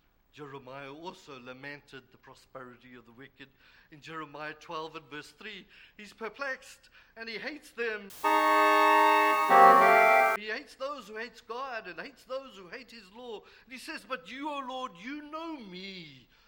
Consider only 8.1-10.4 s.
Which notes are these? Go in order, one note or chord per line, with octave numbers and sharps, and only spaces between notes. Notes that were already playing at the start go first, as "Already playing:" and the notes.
D#4 G#4 A5 A#5 C#6
F#3 A#3 C4 F#4 G4
G4 A4 E5 F5 G5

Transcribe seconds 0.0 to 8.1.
Jeremiah also lamented the prosperity of the wicked. In Jeremiah 12 and verse 3, he's perplexed and he hates them.